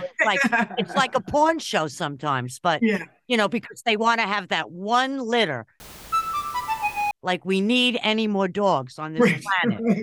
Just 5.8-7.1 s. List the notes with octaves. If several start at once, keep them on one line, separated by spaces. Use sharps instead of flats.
E6
D6
B5
A5
G#5
G#5